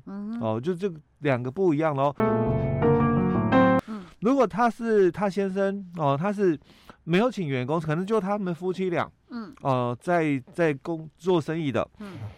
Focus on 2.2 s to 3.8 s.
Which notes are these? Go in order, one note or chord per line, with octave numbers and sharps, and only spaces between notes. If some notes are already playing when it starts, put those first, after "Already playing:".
Already playing: B2 G#3 A3 A4
A#2
F#1
F#1
D3 A#3 A#4
A#3
F#3
A2
F#3 C4 C5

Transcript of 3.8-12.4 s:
嗯，如果他是他先生哦，他是没有请员工，可能就他们夫妻俩，嗯，哦，在在工做生意的，嗯。